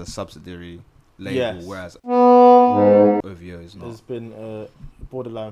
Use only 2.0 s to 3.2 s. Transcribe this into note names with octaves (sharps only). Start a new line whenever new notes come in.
B3
G#2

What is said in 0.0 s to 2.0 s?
subsidiary label, Yes. whereas